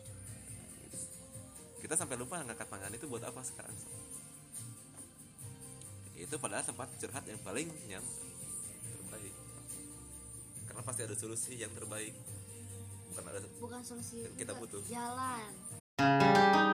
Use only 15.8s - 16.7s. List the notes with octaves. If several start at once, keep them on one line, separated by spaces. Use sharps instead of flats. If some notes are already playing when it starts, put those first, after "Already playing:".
C#3
G3
G4
D#4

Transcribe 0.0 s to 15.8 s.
kita sampai lupa ngangkat tangan itu buat apa sekarang itu padahal tempat curhat yang paling terbaik karena pasti ada solusi yang terbaik. Bukan ada bukan solusi Yang kita bukan- butuh. jalan.